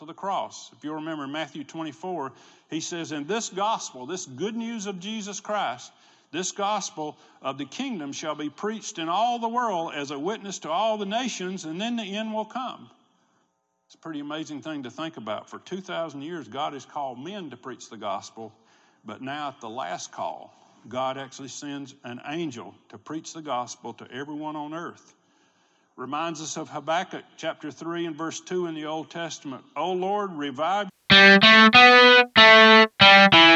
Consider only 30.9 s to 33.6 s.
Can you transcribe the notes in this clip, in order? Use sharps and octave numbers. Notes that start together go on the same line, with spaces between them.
G3
A3
B3
A3
G3
E3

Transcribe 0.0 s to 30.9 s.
the cross. If you remember Matthew 24, he says, In this gospel, this good news of Jesus Christ, this gospel of the kingdom shall be preached in all the world as a witness to all the nations, and then the end will come. It's a pretty amazing thing to think about. For 2,000 years, God has called men to preach the gospel, but now at the last call, God actually sends an angel to preach the gospel to everyone on earth reminds us of Habakkuk chapter 3 and verse 2 in the Old Testament. O Lord, revive